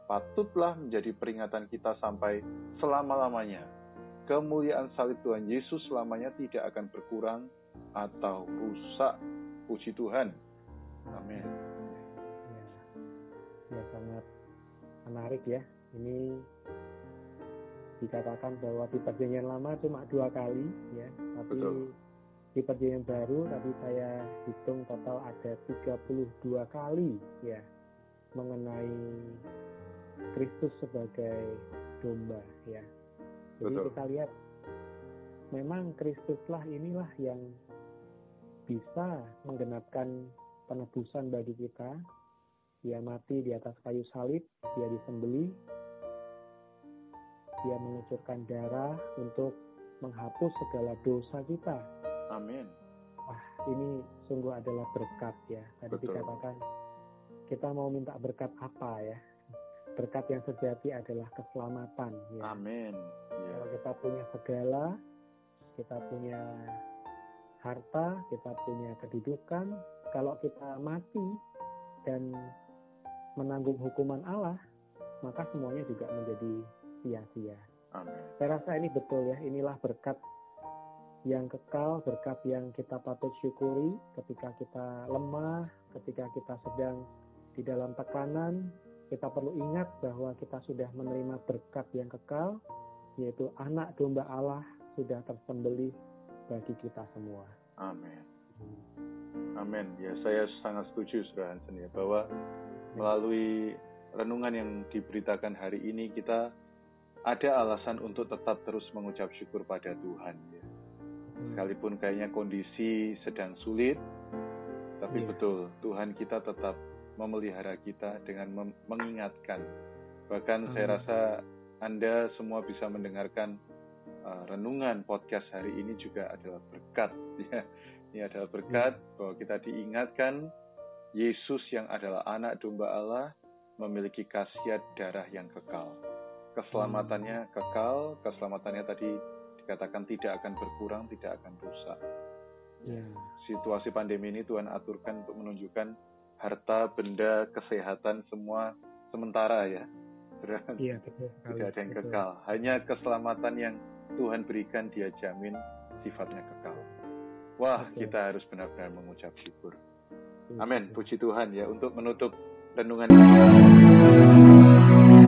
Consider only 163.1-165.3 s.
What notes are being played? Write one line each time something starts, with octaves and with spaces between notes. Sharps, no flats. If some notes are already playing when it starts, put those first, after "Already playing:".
Already playing: F#2 F#3 C#4 E4
A2 E3 A3 E4
B2 B3 E4
B2 F#3 B3